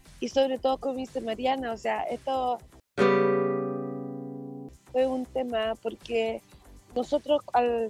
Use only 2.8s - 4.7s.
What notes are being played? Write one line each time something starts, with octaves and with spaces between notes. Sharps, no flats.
C#3 G3 B3 G4